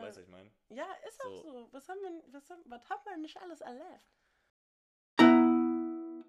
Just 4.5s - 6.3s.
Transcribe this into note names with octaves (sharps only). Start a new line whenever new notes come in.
B3 E4 A#5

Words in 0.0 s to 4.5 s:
weißt du, was ich meine? Ja, ist auch So. so. Was haben wir, was haben, was haben wir nicht alles erlebt?